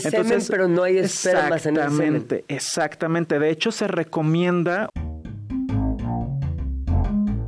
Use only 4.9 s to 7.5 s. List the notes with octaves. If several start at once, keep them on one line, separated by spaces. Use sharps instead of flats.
D#2
G#2
C4
G#1
A#1
C#3
E2
C2
E1
G#3
A1